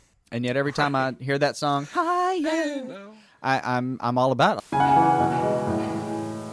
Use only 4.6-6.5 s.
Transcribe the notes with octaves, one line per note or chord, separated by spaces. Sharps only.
C#3 G#5
F#5
G#5
E3
B2
G#3
A2
E3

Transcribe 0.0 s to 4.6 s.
And yet every time I hear that song, hi, No. I, I'm I'm all about it.